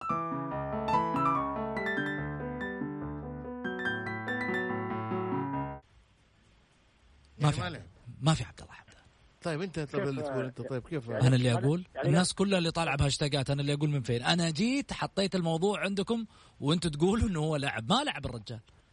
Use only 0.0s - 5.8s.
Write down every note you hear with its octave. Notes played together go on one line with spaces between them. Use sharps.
E6
E3 D6
C#3
C#2
A3
A5
E3 B5
C#3 E6
D6
C#2 C#6
A3
G3 B6
A6
D3 G6
A6
D2
B3
G3 A6
D3
D2
B3
B3
F#3 G6
A6
A2 G6
A2 B6
B3 A6
B6
F#3
A6
A2
A2
F#3
C#3
C#2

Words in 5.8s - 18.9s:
ما يعني في ما في عبد الله طيب انت طب اللي تقول انت طيب كيف؟ يعني- أنا اللي يعني- أقول يعني الناس كلها اللي طالعة بهاشتاجات أنا اللي أقول من فين؟ أنا جيت حطيت الموضوع عندكم وأنتم تقولوا إنه هو لاعب ما لعب الرجال.